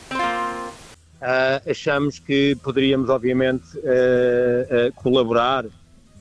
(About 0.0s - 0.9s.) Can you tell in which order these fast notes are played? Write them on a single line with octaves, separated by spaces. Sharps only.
C4 C5 F4 A#3